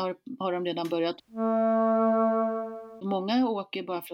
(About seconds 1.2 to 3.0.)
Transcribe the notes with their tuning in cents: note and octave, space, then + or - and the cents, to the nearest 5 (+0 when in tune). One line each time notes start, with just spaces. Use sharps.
A3 +30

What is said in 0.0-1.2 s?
har, har de redan börjat